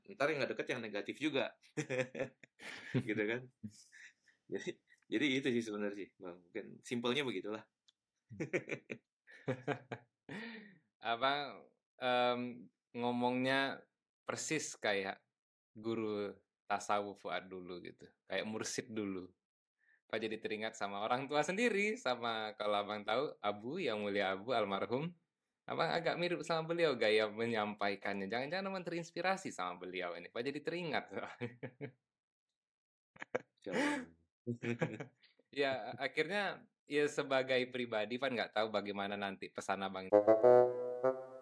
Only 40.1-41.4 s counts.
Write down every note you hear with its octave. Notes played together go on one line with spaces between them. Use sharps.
G#2
A2
B2
C3